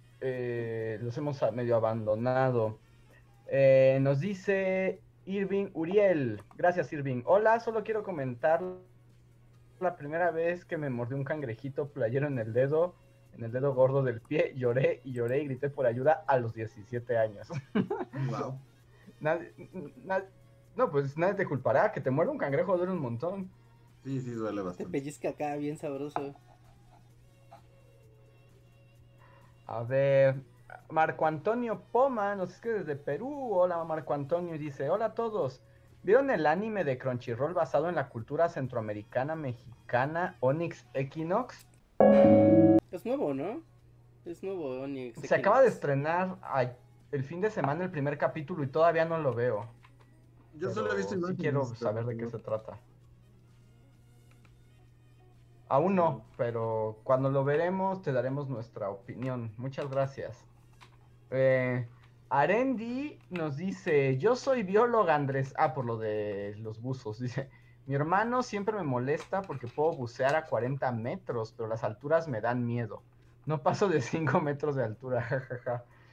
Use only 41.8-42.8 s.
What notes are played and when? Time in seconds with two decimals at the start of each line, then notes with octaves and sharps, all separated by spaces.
42.00 G#3 C#5
42.24 G#2
42.48 E3